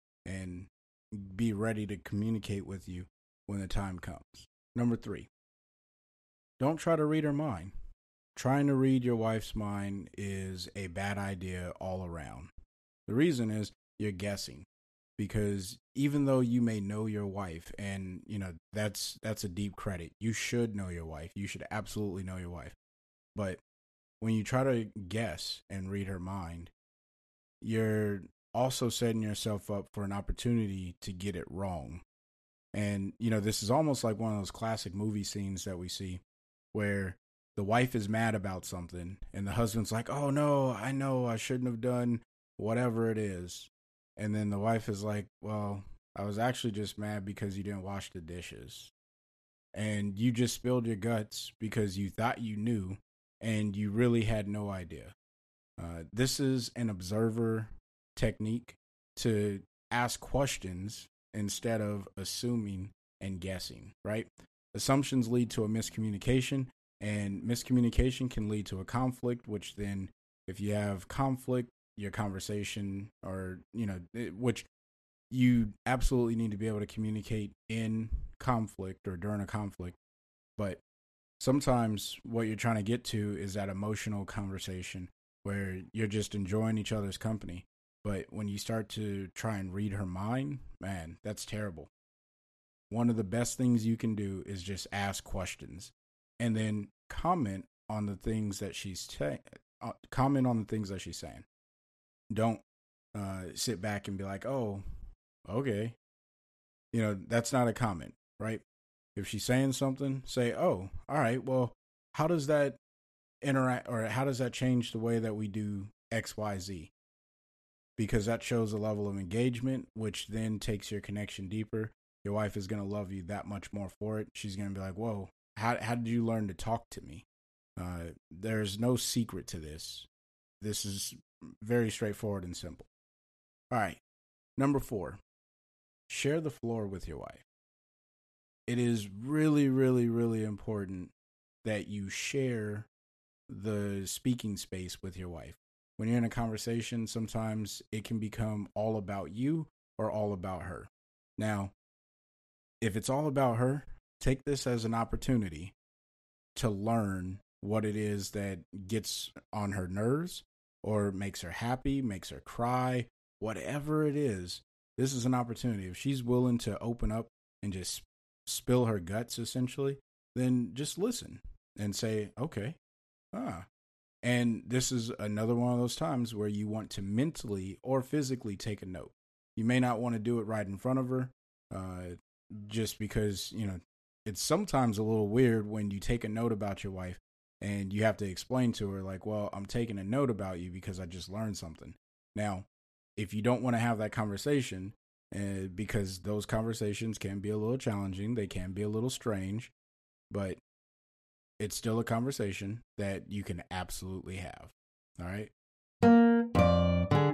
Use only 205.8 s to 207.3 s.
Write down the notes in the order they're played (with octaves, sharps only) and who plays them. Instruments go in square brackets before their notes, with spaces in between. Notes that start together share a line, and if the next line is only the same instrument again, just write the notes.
[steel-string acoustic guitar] A#3
F2 D5
D3 G#4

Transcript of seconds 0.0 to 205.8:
and be ready to communicate with you when the time comes. Number three, don't try to read her mind. Trying to read your wife's mind is a bad idea all around. The reason is you're guessing because even though you may know your wife and you know that's that's a deep credit you should know your wife you should absolutely know your wife but when you try to guess and read her mind you're also setting yourself up for an opportunity to get it wrong. And, you know, this is almost like one of those classic movie scenes that we see where the wife is mad about something and the husband's like, oh no, I know I shouldn't have done whatever it is. And then the wife is like, well, I was actually just mad because you didn't wash the dishes. And you just spilled your guts because you thought you knew and you really had no idea. Uh, this is an observer technique to ask questions instead of assuming and guessing, right? Assumptions lead to a miscommunication, and miscommunication can lead to a conflict, which then, if you have conflict, your conversation, or, you know, which you absolutely need to be able to communicate in conflict or during a conflict. But sometimes what you're trying to get to is that emotional conversation where you're just enjoying each other's company. But when you start to try and read her mind, man, that's terrible. One of the best things you can do is just ask questions and then comment on the things that she's saying. Uh, comment on the things that she's saying. Don't uh, sit back and be like, "Oh, okay." You know, that's not a comment, right? If she's saying something, say, "Oh, all right. Well, how does that interact or how does that change the way that we do XYZ? Because that shows a level of engagement, which then takes your connection deeper. Your wife is going to love you that much more for it. She's going to be like, Whoa, how, how did you learn to talk to me? Uh, there's no secret to this. This is very straightforward and simple. All right. Number four, share the floor with your wife. It is really, really, really important that you share the speaking space with your wife. When you're in a conversation, sometimes it can become all about you or all about her. Now, if it's all about her, take this as an opportunity to learn what it is that gets on her nerves or makes her happy, makes her cry, whatever it is. This is an opportunity. If she's willing to open up and just spill her guts, essentially, then just listen and say, okay, Ah. And this is another one of those times where you want to mentally or physically take a note. You may not want to do it right in front of her, uh, just because, you know, it's sometimes a little weird when you take a note about your wife and you have to explain to her, like, well, I'm taking a note about you because I just learned something. Now, if you don't want to have that conversation, uh, because those conversations can be a little challenging, they can be a little strange, but it's still a conversation that you can absolutely have. All right.